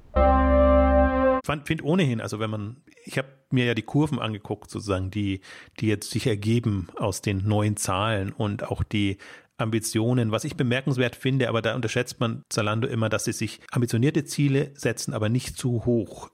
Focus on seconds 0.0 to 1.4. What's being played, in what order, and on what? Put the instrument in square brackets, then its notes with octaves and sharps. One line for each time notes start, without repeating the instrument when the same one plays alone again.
[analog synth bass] C#2 [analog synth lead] C4 [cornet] D5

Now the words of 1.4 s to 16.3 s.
finde ohnehin, also wenn man, ich habe mir ja die Kurven angeguckt, sozusagen, die, die jetzt sich ergeben aus den neuen Zahlen und auch die Ambitionen, was ich bemerkenswert finde, aber da unterschätzt man Zalando immer, dass sie sich ambitionierte Ziele setzen, aber nicht zu hoch.